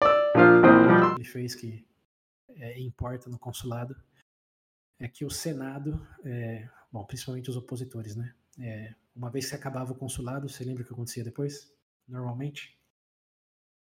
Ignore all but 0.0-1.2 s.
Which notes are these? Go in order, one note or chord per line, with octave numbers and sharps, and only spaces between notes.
D5 E6
A#2 F3 D4 F4 C5 F5
A#1 E3 A#3 C4 C5 D#6
B2 F3 G3
C6 E6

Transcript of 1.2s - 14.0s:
ele fez que é, importa no consulado, é que o Senado, é, bom, principalmente os opositores, né? É, uma vez que acabava o consulado, você lembra o que acontecia depois? Normalmente?